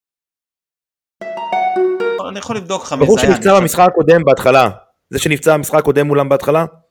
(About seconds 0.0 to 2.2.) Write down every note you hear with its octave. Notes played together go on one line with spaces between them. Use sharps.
E5
A#5
F#5
F#4
A#4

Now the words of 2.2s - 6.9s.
יכול לבדוק לך מי זה היה. שנפצע אני במשחק הקודם בהתחלה. זה שנפצע במשחק הקודם מולם בהתחלה?